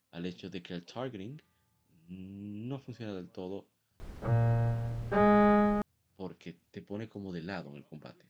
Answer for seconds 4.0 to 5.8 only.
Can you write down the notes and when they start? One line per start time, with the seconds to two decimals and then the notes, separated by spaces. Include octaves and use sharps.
4.22 A#2
5.12 G#3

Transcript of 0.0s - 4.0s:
al hecho de que el targeting no funciona del todo